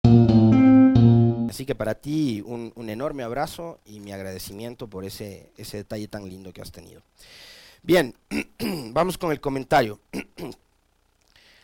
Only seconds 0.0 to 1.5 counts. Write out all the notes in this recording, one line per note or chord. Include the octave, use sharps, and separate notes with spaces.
A#2
A2
C4
A#2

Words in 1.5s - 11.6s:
Así que para ti un, enorme abrazo y mi agradecimiento por ese, ese detalle tan lindo que has tenido. Bien, vamos con el comentario.